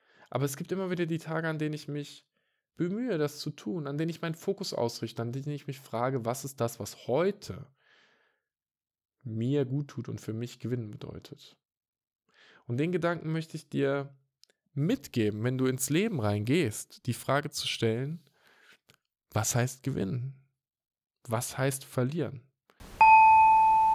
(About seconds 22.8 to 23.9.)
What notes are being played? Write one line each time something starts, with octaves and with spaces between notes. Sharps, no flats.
A5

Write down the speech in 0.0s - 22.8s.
Aber es gibt immer wieder die Tage, an denen ich mich bemühe, das zu tun, an denen ich meinen Fokus ausrichte, an denen ich mich frage, was ist das, was heute mir gut tut und für mich Gewinnen bedeutet. Und den Gedanken möchte ich dir mitgeben, wenn du ins Leben reingehst, die Frage zu stellen, was heißt gewinnen? Was heißt verlieren?